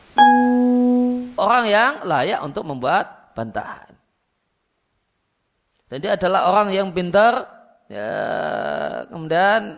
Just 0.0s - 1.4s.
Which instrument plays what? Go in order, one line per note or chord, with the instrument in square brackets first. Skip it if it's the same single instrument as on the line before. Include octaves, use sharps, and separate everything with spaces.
[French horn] B3 [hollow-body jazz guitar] G#5